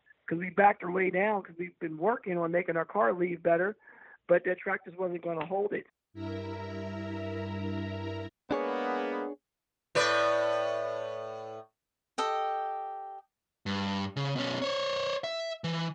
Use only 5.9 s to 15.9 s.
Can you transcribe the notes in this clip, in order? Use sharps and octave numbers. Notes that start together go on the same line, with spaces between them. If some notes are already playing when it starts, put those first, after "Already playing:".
G2 E4 A#4 E5 A#5
G#3 A#3 B3 D4 G#4 C#5
A2 B4 D5
G4 A4 D#5 G5
G2
C#3
B2 C#4
C5 C#5
E5
E3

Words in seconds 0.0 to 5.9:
because we backed our way down because we've been working on making our car leave better but that track just wasn't going to hold it.